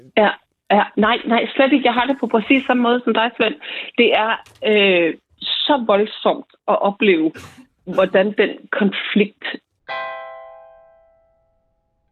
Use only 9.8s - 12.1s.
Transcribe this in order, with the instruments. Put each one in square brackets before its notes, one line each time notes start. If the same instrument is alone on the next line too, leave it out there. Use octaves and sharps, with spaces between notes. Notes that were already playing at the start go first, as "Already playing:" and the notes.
[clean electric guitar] C5 E5 G5 G#5 C6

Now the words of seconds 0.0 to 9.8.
ja, ja, nej, nej, slet ikke. Jeg har det på præcis samme måde som dig, Svend. Det er øh, så voldsomt at opleve, hvordan den konflikt